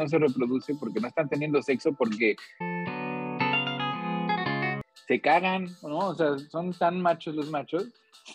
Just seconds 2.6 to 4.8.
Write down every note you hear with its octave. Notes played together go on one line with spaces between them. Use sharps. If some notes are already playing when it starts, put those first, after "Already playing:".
Already playing: F3 A4
D3 F#3 B3
C#3 F#3 B3 A4
F5
F5
G#4
F3 G#3 B3
G#4
F#4
C#3 G#3 C#4 F4
F#4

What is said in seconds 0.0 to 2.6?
no se reproduce, porque no están teniendo sexo, porque